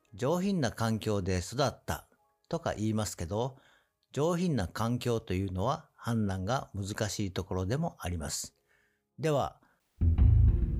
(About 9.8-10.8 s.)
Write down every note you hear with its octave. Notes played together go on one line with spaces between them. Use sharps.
E2
A1 E2
D2 F4
F#1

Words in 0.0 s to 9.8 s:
上品な環境で育ったとか言いますけど、上品な環境というのは判断が難しいところでもあります。では、